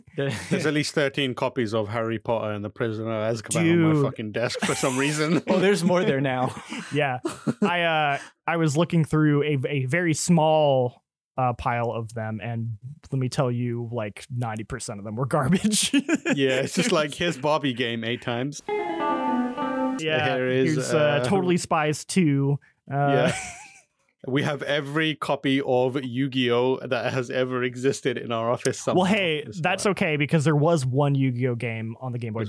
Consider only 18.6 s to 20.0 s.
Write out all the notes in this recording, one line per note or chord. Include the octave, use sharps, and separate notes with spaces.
G#4
F4
E4
D4
C4
B3
D4
C4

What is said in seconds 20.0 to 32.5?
yeah here is here's uh, totally spies 2 uh Yeah. We have every copy of Yu-Gi-Oh that has ever existed in our office. Somehow. well hey that's okay because there was one yu-gi-oh game on the game boy There's